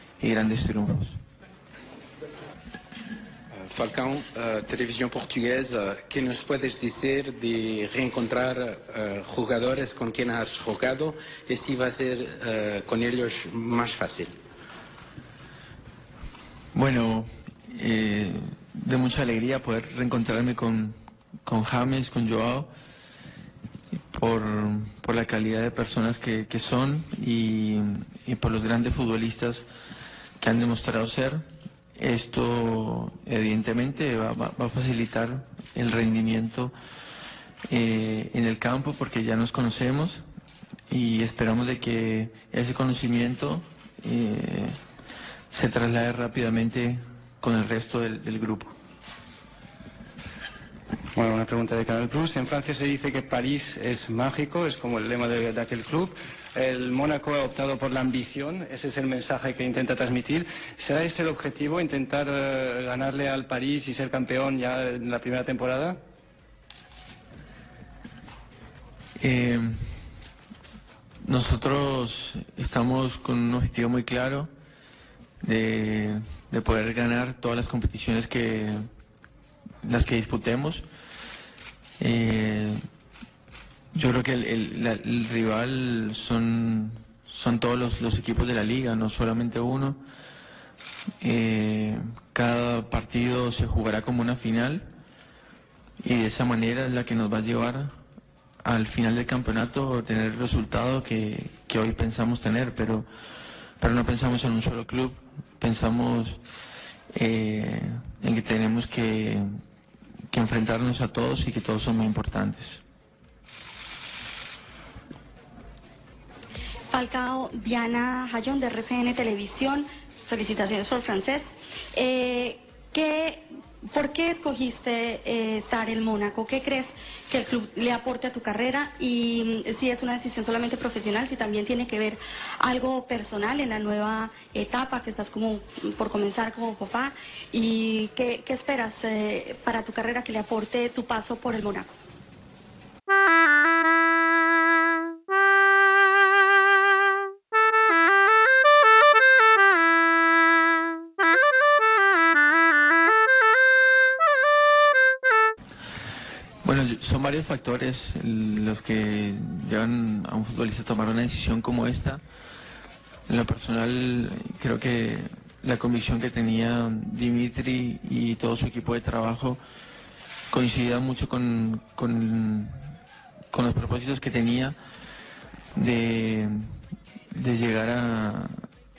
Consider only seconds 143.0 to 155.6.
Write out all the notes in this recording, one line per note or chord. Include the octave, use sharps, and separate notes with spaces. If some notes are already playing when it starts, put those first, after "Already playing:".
G4
E4
D4
E4
E4
G4
A4
A4
E4
G4
A4
C5
D5
A4
D5
A4
C5
A4
G4
E4
G4
E4
C5
D5
C5
D5
A4
G4
E4
D4
E4
D4
E4
A4
C5
A4
C5
E5
D5
C5
D5
C5
C5
A4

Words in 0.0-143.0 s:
y grandes triunfos. Falcão, eh, televisión portuguesa, ¿qué nos puedes decir de reencontrar eh, jugadores con quien has jugado y si va a ser eh, con ellos más fácil? Bueno, eh, de mucha alegría poder reencontrarme con, con James, con Joao, por, por la calidad de personas que, que son y, por los grandes futbolistas que han demostrado ser. Esto evidentemente va, va- va a facilitar el rendimiento eh, en el campo porque ya nos conocemos y esperamos de que ese conocimiento eh, se traslade rápidamente con el resto del, del grupo. Bueno, una pregunta de Canal Plus. En Francia se dice que París es mágico, es como el lema de, de aquel club. El Mónaco ha optado por la ambición, ese es el mensaje que intenta transmitir. ¿Será ese el objetivo, intentar eh, ganarle al París y ser campeón ya en la primera temporada? Eh, nosotros estamos con un objetivo muy claro de, de poder ganar todas las competiciones que las que disputemos. Eh, yo creo que el, el- la- el rival son, son todos los, equipos de la liga, no solamente uno. Eh, cada partido se jugará como una final y de esa manera es la que nos va a llevar al final del campeonato tener el resultado que, que hoy pensamos tener, pero, pero no pensamos en un solo club, pensamos eh, en que tenemos que, enfrentarnos a todos y que todos son muy importantes. Falcao, Diana Jayón de RCN Televisión, felicitaciones por el francés. Eh, ¿qué- ¿Por qué escogiste eh, estar en Mónaco? ¿Qué crees que el club le aporte a tu carrera? Y mm, si es una decisión solamente profesional, si también tiene que ver algo personal en la nueva etapa que estás como por comenzar como papá. ¿Y qué, qué esperas eh, para tu carrera que le aporte tu paso por el Mónaco?